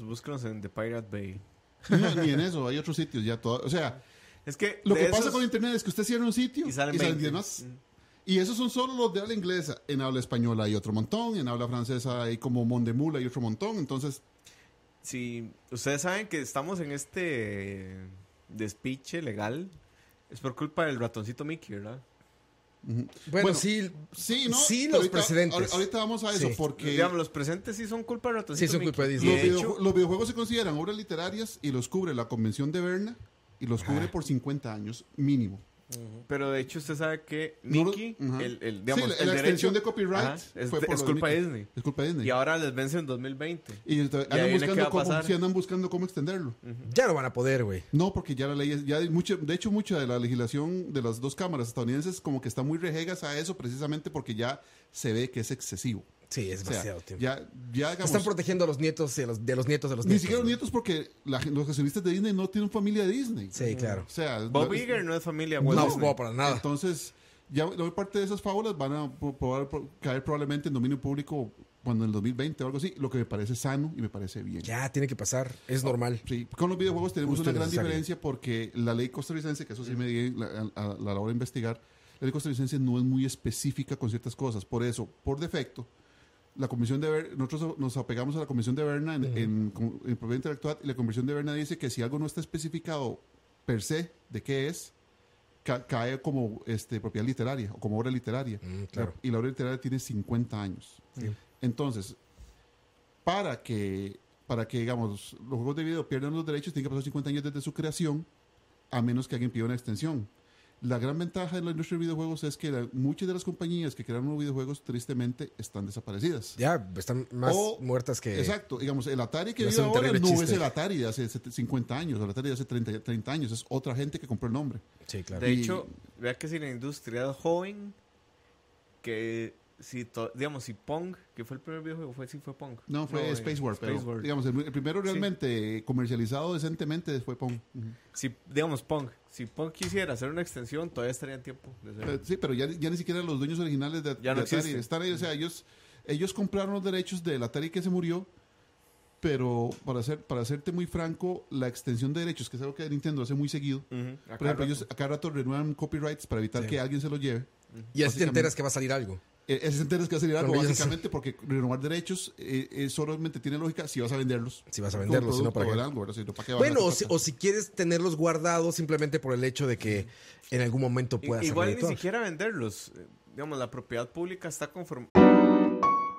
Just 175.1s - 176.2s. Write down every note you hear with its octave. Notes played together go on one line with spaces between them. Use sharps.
F#3 G3 B3 D4 D#4
C#6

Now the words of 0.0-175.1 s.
búsquenlos en The Pirate Bay. No, ni en eso, hay otros sitios ya todo. O sea, Es que lo que pasa con internet es que usted cierra un sitio Y salen 20. 10 más. Y esos son solo los de habla inglesa. En habla española hay otro montón, en habla francesa hay como Mondemula hay otro montón. Entonces, Si ustedes saben que estamos en este despiche legal, es por culpa del ratoncito Mickey, ¿verdad? Bueno, Bueno, sí. sí, ¿no? Sí, los ahorita- precedentes. Ahorita vamos a eso, Sí. porque Digamos, los presentes sí son culpa del ratoncito Sí, son culpa de los, Disney. De video- hecho, los videojuegos se consideran obras literarias y los cubre la Convención de Berna y los cubre por 50 años mínimo. Pero de hecho usted sabe que No lo- Mickey, el, el, digamos, Sí, la, el la derecho extensión de copyright Ajá, es, fue por es lo culpa de. Disney. Es culpa de Disney. Y ahora les vence en 2020. Y Y andan buscando, cómo, pasar. sí andan buscando cómo extenderlo. Ya no van a poder, güey. No, porque ya la ley es, ya hay mucho, de hecho mucha de la legislación de las dos cámaras estadounidenses como que está muy rejegas a eso precisamente porque ya se ve que es excesivo. Sí, es O sea, demasiado tiempo. ya, ya digamos, Están protegiendo a los nietos y a los, de los nietos de los ni nietos. siquiera los nietos porque la los accionistas de Disney no tienen familia de Disney. Sí, claro. O sea, Bob Iger no es familia No, Walt no, Disney. para nada. Entonces, ya la mayor parte de esas fábulas van a probar- pro- caer probablemente en dominio público cuando en el 2020 o algo así, lo que me parece sano y me parece bien. Ya, tiene que pasar. Es normal. Sí, con los videojuegos tenemos Justo una gran necesario. diferencia porque la ley costarricense, que eso sí me di la- a, a la hora de investigar, la ley costarricense no es muy específica con ciertas cosas. Por eso, por defecto, la Comisión de Ver- nosotros nos apegamos a la Comisión de Berna en, en, con- en propiedad intelectual y la Comisión de Berna dice que si algo no está especificado per se de qué es, ca- cae como este, propiedad literaria o como obra literaria. Mm, claro. La- y la obra literaria tiene 50 años. Entonces, para que, para que, digamos, los juegos de video pierdan los derechos, tienen que pasar 50 años desde su creación, a menos que alguien pida una extensión. La gran ventaja de la industria de videojuegos es que la- muchas de las compañías que crearon los videojuegos, tristemente, están desaparecidas. Ya, están más O- muertas que. Exacto, digamos, el Atari que No vive ahora no chiste. es el Atari de hace 50 años, el Atari de hace 30, 30 años, es otra gente que compró el nombre. Sí, claro. De Y- hecho, vea que si la industria es joven, que si, to- digamos, si Pong, que fue el primer videojuego, fue, sí fue Pong. No, fue eh, Space War, pero Space War. digamos, el, el primero realmente comercializado decentemente fue Pong. Ujú. Si, digamos, Pong, si Pong quisiera hacer una extensión, todavía estaría en tiempo. de hacerlo. Eh, sí, pero ya, ya ni siquiera los dueños originales de, Ya no de Atari existen. están ahí. O sea, ellos, ellos compraron los derechos del Atari que se murió, pero para, ser, para serte muy franco, la extensión de derechos, que es algo que Nintendo hace muy seguido, por ejemplo, ellos rato. a cada rato renuevan copyrights para evitar Sí. que alguien se lo lleve. y así te enteras que va a salir algo. Eh, Ese se enteras que va a ellos- básicamente, porque renovar derechos eh, eh, solamente tiene lógica si vas a venderlos. Si vas a venderlos, si no, producto ¿para o qué? de algo, ¿verdad? Si no, ¿para qué vas a Bueno, o si, o si quieres tenerlos guardados simplemente por el hecho de que en algún momento puedas Igual ni siquiera venderlos. Eh, Digamos, la propiedad pública está conform-